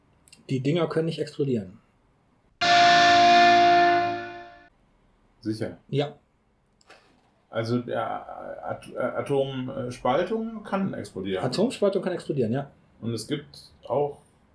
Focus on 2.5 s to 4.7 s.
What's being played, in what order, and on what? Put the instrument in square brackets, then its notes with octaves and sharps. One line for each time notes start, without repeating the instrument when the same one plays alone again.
[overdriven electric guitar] D4 F4